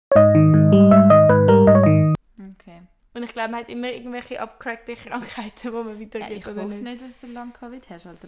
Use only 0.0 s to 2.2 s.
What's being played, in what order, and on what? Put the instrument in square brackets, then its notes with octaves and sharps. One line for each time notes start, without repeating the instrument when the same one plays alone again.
[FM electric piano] C#5
G#2 D#5
D#3
G#2
G3
G#2 E5
D#3 D#5
G#2 B4
G3 A#4
G#2 D#5
C#5
D#3 D#5